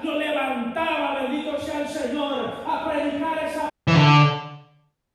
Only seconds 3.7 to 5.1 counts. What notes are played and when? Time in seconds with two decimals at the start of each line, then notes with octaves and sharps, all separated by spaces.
3.88 E3
3.95 D3